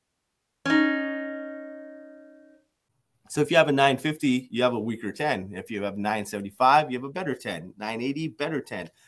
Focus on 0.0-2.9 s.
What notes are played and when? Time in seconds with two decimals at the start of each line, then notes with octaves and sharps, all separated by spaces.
0.65 C#4 D#4